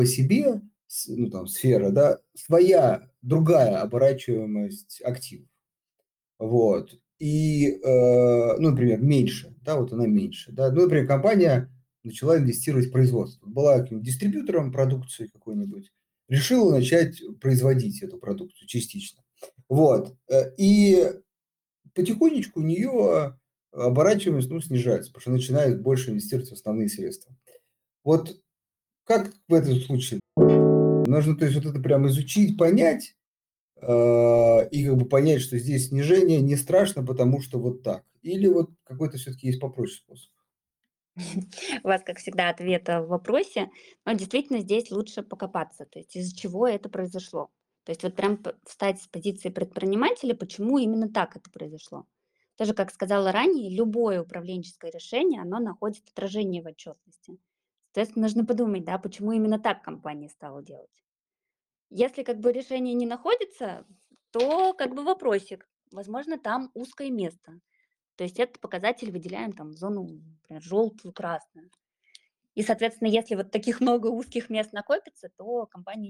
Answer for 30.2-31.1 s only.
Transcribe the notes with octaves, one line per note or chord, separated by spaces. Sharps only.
D#3 A3 C#4 F#4 A4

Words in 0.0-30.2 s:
себе, ну, там, сфера, да, своя другая оборачиваемость активов. Вот. И, ну, например, меньше, да, вот она меньше, да. Ну, например, компания начала инвестировать в производство. Была каким-нибудь дистрибьютором продукции какой-нибудь, решила начать производить эту продукцию частично. Вот. Э, и потихонечку у нее оборачиваемость ну, снижается, потому что начинает больше инвестировать в основные средства. Вот как в этом случае?